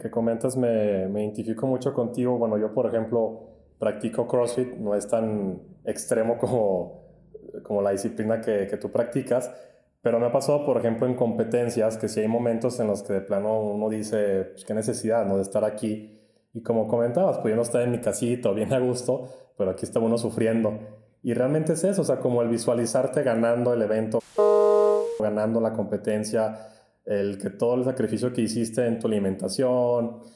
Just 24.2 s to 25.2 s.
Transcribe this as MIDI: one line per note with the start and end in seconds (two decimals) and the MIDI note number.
24.38 25.01 56
24.38 25.18 70